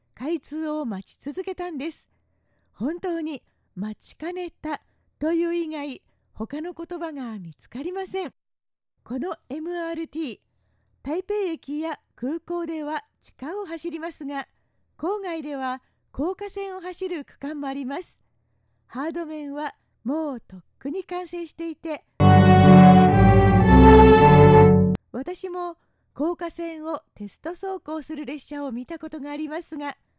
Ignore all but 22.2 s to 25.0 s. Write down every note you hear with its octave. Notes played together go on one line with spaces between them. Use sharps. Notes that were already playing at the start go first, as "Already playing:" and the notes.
Already playing: G1 G2 D3 F#3 F#4
F#2 D3 F#3
A1 G2 F#3 G4
C2 C3 F#3 A4
G1 F#2 D3 F#3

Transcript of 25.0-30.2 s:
私も高架線をテスト走行する列車を見たことがありますが